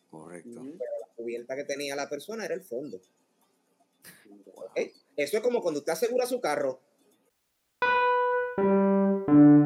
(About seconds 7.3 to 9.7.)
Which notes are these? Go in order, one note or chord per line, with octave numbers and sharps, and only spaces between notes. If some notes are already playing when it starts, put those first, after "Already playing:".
B4
G3
D3